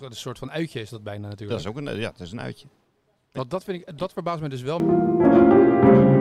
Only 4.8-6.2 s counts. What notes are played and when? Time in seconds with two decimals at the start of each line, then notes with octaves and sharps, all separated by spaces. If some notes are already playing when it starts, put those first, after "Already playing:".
Already playing: E3 G3 A#3
4.89 F4
5.20 F3 A#3 C#4 E4
5.36 F4
5.51 G4
5.83 C#3 G3 C4